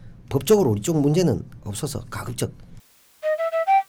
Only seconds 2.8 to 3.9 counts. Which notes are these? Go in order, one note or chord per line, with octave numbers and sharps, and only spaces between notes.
D#5
E5
E5
G5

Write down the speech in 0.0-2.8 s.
법적으로 우리 쪽 문제는 없어서 가급적